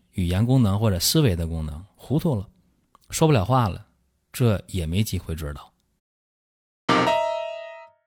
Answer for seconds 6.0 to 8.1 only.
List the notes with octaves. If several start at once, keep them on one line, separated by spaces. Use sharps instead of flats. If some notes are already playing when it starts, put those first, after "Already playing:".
B1 F2 C3 D#4 A#4 D6
D#5 E5 A#5